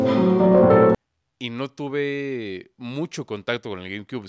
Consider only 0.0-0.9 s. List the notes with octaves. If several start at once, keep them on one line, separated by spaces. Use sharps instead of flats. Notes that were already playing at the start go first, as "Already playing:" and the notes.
Already playing: A2 C3 C5
F#3
F#3 D5
C5
A2
A4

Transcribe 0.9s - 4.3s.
Y no tuve mucho contacto con el GameCube.